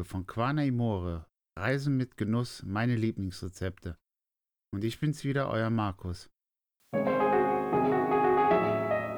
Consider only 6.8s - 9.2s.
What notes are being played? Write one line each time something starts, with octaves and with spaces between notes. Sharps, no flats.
C3 D#3 G#3 C#5
C5
G#4
F#4
C3 D#3 F#3 G#4
F#4
G#4
F#4
G#4
A2 F#3 E5
D#5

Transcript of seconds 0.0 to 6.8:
von Quana Imore, Reisen mit Genuss, meine Lieblingsrezepte. Und ich bin's wieder, euer Markus.